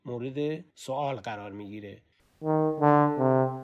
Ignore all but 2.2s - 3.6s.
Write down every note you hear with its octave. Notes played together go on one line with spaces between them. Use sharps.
D#3
D3
C3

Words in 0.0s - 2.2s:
مورد سوال قرار می‌گیره.